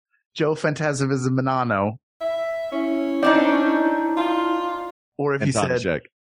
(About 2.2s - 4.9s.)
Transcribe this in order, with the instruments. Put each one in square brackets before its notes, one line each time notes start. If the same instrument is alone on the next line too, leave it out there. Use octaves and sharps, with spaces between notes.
[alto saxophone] E5
[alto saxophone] C#4 [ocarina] E4
[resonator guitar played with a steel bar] C4 D4 D#4 [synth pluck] D5
[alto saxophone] F4